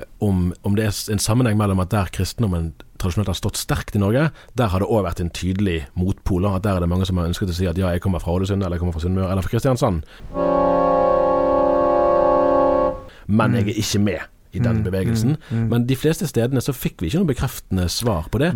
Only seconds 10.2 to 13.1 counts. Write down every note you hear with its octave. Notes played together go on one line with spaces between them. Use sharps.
F3 G3 C#4